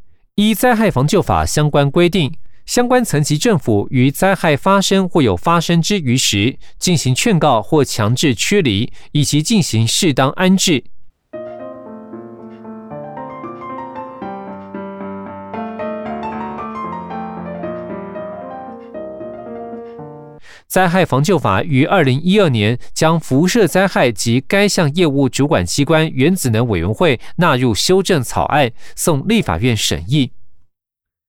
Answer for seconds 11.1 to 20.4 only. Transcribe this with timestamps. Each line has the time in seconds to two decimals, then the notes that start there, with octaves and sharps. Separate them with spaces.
11.33 A#2 D#5
11.47 F5
11.59 C4 D#5
11.73 D#5
11.86 A3
12.13 A#2
12.39 A3
12.64 A3
12.91 D3 D5
13.04 G5
13.17 C4 A#5
13.30 C6
13.43 A#2 D6
13.61 C6
13.69 C4
13.78 A#5
13.95 C4 A5
14.22 G3 G5
14.48 G2
14.74 G3
15.01 G2
15.26 G2
15.53 A3 F5
15.79 A3 D#5
16.05 D2 F5
16.23 A5
16.32 D2
16.40 A#5
16.58 A3 D6
16.75 C6
16.84 F2
16.92 A#5
17.10 A3 G5
17.37 F2
17.46 D5
17.55 F5
17.63 A#2 D#5
17.89 G3 D5
18.15 G3 D#5
18.33 F5
18.41 C4
18.51 G5
18.68 A#3
18.94 C2 D#5
19.20 A#2 D#5
19.34 F5
19.38 D#5
19.46 A#3
19.55 F5
19.73 A#3
19.99 D3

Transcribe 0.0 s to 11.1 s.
依灾害防救法相关规定，相关层级政府于灾害发生或有发生之余时，进行劝告或强制驱离，以及进行适当安置。